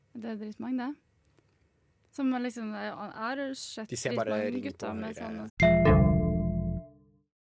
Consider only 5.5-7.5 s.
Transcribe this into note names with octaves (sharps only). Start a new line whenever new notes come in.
E1 F3 G#3 E5 C7
C2 G2 D3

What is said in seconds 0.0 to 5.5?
Det er dritmange, det. Som liksom Jeg har sett De ser bare dritmange ring på gutter med sånn, og